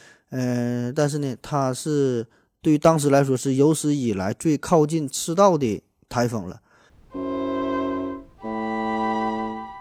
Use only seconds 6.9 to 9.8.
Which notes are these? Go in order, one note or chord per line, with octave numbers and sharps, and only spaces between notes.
F#2 E4 C5
A2 G4 B5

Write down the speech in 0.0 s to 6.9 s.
嗯，但是呢，它是对于当时来说是有史以来最靠近赤道的台风了。